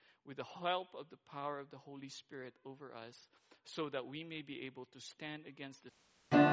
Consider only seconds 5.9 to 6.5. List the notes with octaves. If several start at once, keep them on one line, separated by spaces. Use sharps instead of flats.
D3 F3 A3 D4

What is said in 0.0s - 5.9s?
with the help of the power of the Holy Spirit over us so that we may be able to stand against the